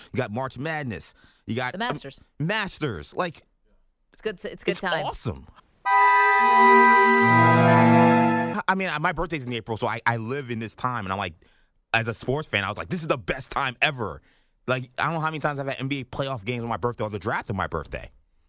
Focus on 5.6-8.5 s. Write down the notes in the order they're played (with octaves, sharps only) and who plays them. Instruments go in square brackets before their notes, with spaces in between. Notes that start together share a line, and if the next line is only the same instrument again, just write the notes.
[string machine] G#4 A5 [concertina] G5 B5 D#6
[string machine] A#3 G4
[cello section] A#2 E3 [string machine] E5 F5 G#5
[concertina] A5